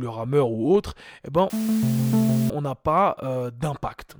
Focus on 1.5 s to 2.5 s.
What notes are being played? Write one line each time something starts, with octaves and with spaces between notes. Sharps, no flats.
A3
A3
C3
C3
A3
C3